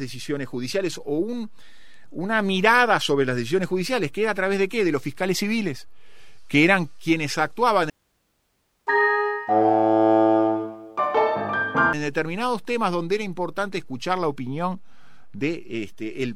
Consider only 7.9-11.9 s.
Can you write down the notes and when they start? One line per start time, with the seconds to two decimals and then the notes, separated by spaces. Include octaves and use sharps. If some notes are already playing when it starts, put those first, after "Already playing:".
8.88 G#4 A#5 G#6 A#6
9.49 A2 F#5
10.97 D5 F#5 C6 D6
11.14 A4 D#5 E5 A5
11.35 G#1
11.49 D6 G6
11.74 E2 A3 C6 D6 F6 G6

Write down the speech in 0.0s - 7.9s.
decisiones judiciales o un, una mirada sobre las decisiones judiciales, que era a través de qué? De los fiscales civiles, que eran quienes actuaban